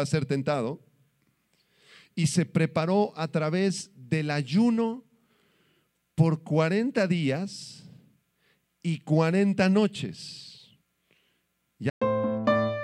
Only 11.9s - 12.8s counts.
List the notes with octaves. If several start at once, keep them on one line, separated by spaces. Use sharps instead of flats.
A2 C5
A2
A2 D5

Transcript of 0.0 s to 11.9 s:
a ser tentado y se preparó a través del ayuno por 40 días y 40 noches. Y